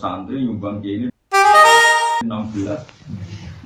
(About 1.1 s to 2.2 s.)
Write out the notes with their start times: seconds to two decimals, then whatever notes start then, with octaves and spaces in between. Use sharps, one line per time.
1.33 G4
1.43 G#4
1.54 D#5
1.64 A#4